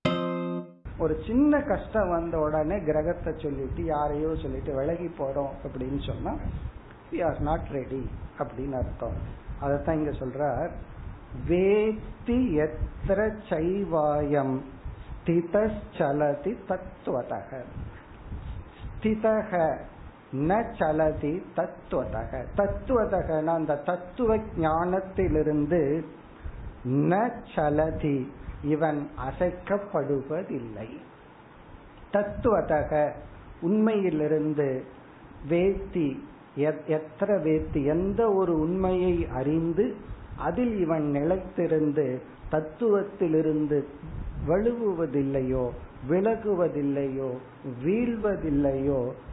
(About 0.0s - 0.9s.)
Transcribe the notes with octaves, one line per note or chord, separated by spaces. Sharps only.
F3 C4 C5 D#5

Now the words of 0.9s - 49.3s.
ஒரு சின்ன கஷ்டம் வந்த உடனே கிரகத்தை சொல்லிட்டு யாரையோ சொல்லிட்டு விலகி போறோம் அப்படின்னு சொன்னா வி ஆர் நாட் ரெடி அப்படின்னு அர்த்தம். அதத்தான் இங்க சொல்றார். வேத்தி எத்திர சைவாயம். ஸ்திதலதி தத்துவதக ஸ்திதக ந சலதி தத்துவதக தத்துவதகன அந்த தத்துவ ஞானத்திலிருந்து ந சலதி இவன் அசைக்கப்படுவதில்லை. தத்துவதக உண்மையிலிருந்து வேத்தி எத்திர வேத்தி எந்த ஒரு உண்மையை அறிந்து அதில் இவன் நிலைத்திருந்து தத்துவத்திலிருந்து வலுவுவதில்லையோ விலகுவதில்லையோ வீழ்வதில்லையோ